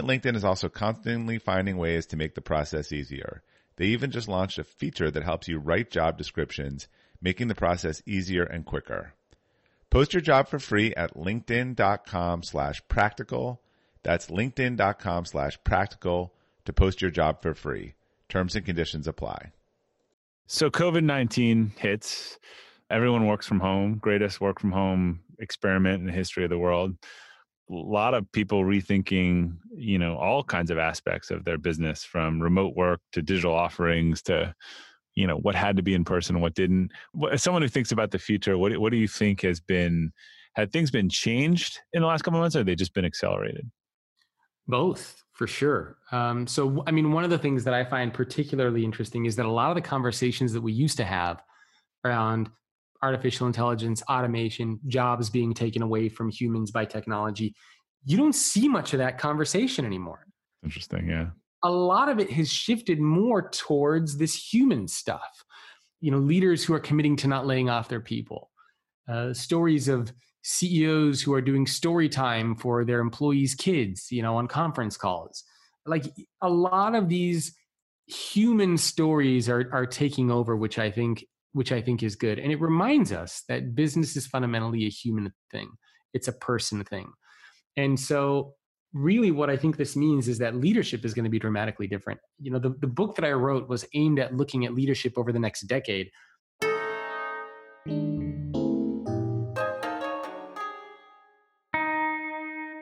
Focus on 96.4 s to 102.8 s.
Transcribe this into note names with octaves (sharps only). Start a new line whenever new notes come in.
A3 C#4 D#4 A4
D#3 G#3 D4
E2 D3
A3 A#3 C4 E4 G#4 A#4
G2 A#2 E4 G4 D#5
C5 D#5 G#5
A#3 D#4 A4
D#4 C#5
D3 F#3
G4 G#4
D#4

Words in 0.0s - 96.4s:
at LinkedIn is also constantly finding ways to make the process easier. They even just launched a feature that helps you write job descriptions, making the process easier and quicker. Post your job for free at linkedin.com slash practical. That's linkedin.com slash practical to post your job for free. Terms and conditions apply. So COVID 19 hits. Everyone works from home, greatest work from home experiment in the history of the world. A lot of people rethinking, you know, all kinds of aspects of their business from remote work to digital offerings to, you know, what had to be in person, and what didn't. As someone who thinks about the future, what, what do you think has been, had things been changed in the last couple of months or they just been accelerated? Both for sure. Um, so, I mean, one of the things that I find particularly interesting is that a lot of the conversations that we used to have around artificial intelligence, automation, jobs being taken away from humans by technology, you don't see much of that conversation anymore. Interesting, yeah. A lot of it has shifted more towards this human stuff. You know, leaders who are committing to not laying off their people, uh, stories of CEOs who are doing story time for their employees' kids, you know, on conference calls. Like a lot of these human stories are are taking over, which I think which I think is good. And it reminds us that business is fundamentally a human thing. It's a person thing. And so really what I think this means is that leadership is going to be dramatically different. You know, the, the book that I wrote was aimed at looking at leadership over the next decade.